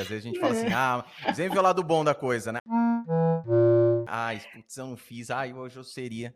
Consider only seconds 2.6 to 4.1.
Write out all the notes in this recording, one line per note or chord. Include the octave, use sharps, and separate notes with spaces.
A#3
E3
A#2